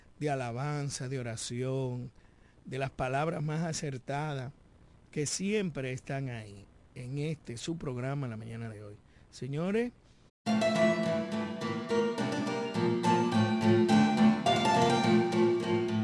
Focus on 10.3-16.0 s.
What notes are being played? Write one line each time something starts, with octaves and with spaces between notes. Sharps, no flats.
F2 E3 A3 F5
E5
F2 E3 A3 E5
G2 E3 A3
G2 E3 A3
A2 E3 A#3
A2 E3 A#3 A#4
C3 G3 A#3 D4
D4
C3 G3 A#3 A#4
A#2 F3 A#3
A#2 F3 A#3 A5
A2 F3 A3 G5
A2 F3 A3
E2 D3 A3 G5
E2 D3 A3
F2 C3 G3 A#3 F5
F5
A5
F2 C3 A#3
F5
G5
A#2 F3 A3
A#2 F3 A3
A2 F3 A#3
A2